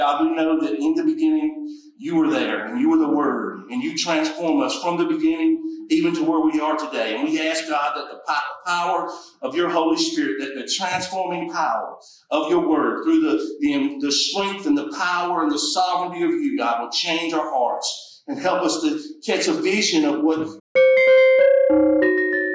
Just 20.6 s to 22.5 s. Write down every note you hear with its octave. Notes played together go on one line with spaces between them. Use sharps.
C5 C#7
C7
C5
C7
C#5
D#4
F#4 A#6
A#6
C#5 A6